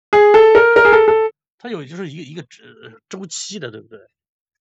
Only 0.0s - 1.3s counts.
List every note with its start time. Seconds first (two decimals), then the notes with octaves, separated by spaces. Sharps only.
0.13 G#4
0.34 A4
0.55 A#4
0.76 A#4
0.85 G#4
0.92 A4
1.08 A4